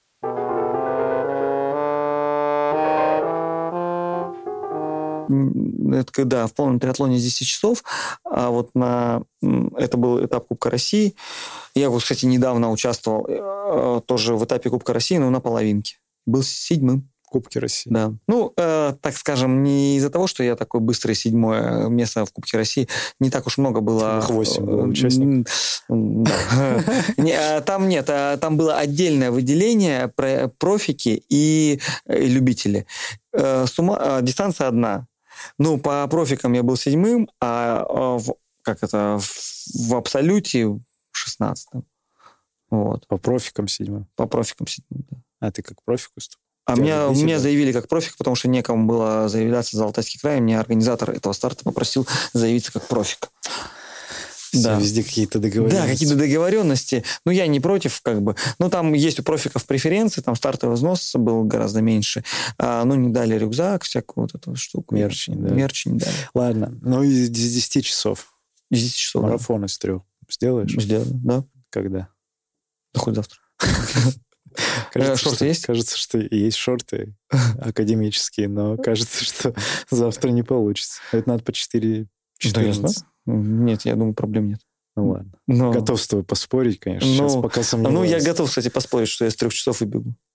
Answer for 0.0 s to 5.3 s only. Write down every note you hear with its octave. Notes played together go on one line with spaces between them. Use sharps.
B2 G4 A4
F#4 G#4
F4 G4
A4
F#4 G#4
C3 G4 A4
A4 B4
G#4 A#4
A4 B4
C#3 A#4
B4
G#4 A#4
D3
D#3 G4 A4
B4 C#5
C5 D5
C#5 D#5
A#4
E3 G4 A4
F3
F#4
F4 G4
F#4 G#4
G4
D#3 F#4 G#4